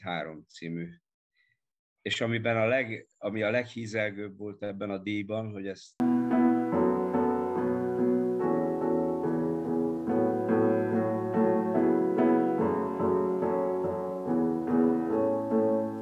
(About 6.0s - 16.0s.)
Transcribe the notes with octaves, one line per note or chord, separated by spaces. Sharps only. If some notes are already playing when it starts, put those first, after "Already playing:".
Already playing: B2 B3 E4
B2 B3 E4
F#2 F#3 B3 A4
F#2 F#3 B3 A4
B2 F#3 B3
B2 F#3 B3
E2 E3 C#4 F#4 A4
E2 E3 C#4 F#4 A4
E2 C#3 E3
E2 C#3 E3
A2 F#3 B3 A4
A2 F#3 B3 A4
A2 F#3 A3 F#4
A2 F#3 A3 F#4
C#3 F#3 B3 E4
C#3 F#3 B3 E4
F#2 C#3 F#3 A3
F#2 C#3 F#3 A3
F#2 F#3 C#4 A4
F#2 F#3 C#4 A4
E2 C#3 E3 B3
E2 C#3 E3 B3
A2 A3 C#4
A2 A3 C#4